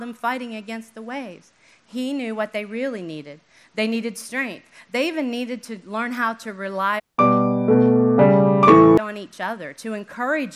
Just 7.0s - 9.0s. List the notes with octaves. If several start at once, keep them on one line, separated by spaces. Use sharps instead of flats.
B2 G3 D6
B2 A3
C#3 G3
D6
A2 E3 A3 C#6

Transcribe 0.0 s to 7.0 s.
them fighting against the waves. He knew what they really needed. They needed strength. They even needed to learn how to rely